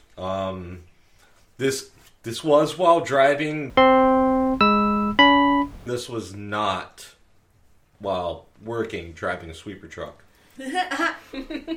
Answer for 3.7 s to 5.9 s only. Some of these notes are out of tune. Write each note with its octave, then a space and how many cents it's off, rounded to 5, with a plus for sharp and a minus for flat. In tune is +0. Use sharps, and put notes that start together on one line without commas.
C4 +0 C6 +0
G#3 +0 B5 +0 E6 +0
C#4 +40 B5 +0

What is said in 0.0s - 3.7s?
Um, this this was while driving.